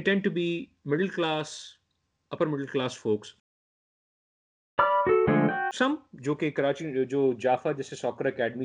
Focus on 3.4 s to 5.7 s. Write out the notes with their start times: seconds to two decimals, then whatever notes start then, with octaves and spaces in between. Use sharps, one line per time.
4.79 D5 B5 D6 F6
5.07 F#4 A4
5.27 D3 F3 G#3 A3 G#4
5.49 F#4 G5